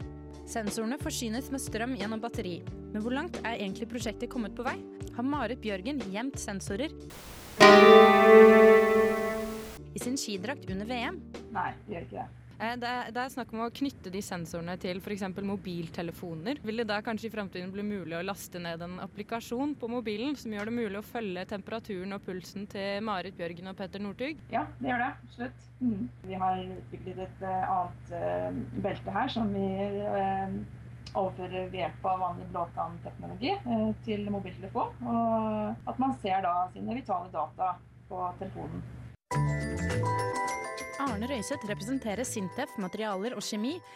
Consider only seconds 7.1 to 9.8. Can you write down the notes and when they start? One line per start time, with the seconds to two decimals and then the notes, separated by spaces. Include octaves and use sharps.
7.60 G#3 A3 G4